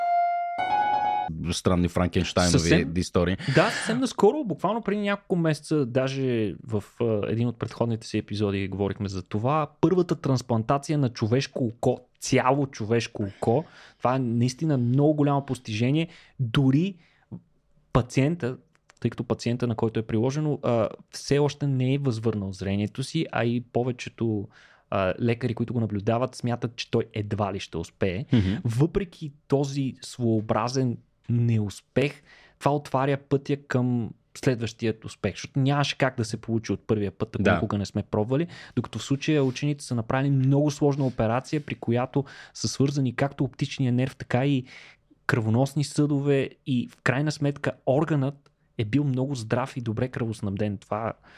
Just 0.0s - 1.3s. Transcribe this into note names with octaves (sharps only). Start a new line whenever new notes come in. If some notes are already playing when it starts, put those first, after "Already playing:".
Already playing: F5
F#5
G#5
F#5
G#5
F#5